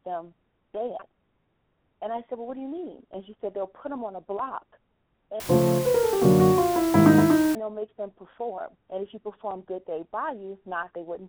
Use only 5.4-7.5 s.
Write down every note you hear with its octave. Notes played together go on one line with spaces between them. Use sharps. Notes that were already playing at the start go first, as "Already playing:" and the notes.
C#3 F3 A3 C5
B4
A#4
A4
G4
F#2 D3 F#3 A#3 F#4
F#4
F4
E4
G#2 D#3 G3 A#3 E4
D#4
E4
D#4